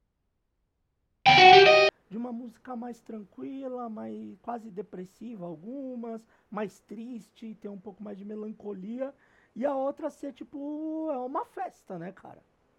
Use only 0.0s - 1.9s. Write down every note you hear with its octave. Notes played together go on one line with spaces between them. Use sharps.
E2 G5
F#4
G4
D#5